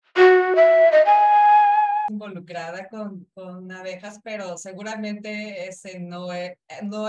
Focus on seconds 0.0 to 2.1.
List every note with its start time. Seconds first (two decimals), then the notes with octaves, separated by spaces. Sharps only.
0.17 F#4
0.56 E5
0.92 D#5
1.06 G#5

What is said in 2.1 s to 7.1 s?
involucrada con, con abejas, pero seguramente ese no es, no